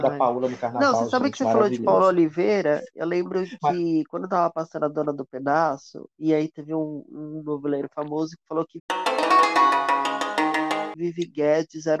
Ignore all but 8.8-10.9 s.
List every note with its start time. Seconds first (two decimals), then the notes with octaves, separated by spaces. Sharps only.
8.90 F#3
9.06 A3 C4
9.18 D#4
9.23 E3
9.30 F#4
9.39 E3 G#4
9.56 C#3 F#4
9.72 C#3
9.89 C#3
10.05 G#3
10.21 G#3
10.38 D#3
10.54 D#3
10.71 G#3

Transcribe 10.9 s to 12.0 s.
Vivi Guedes era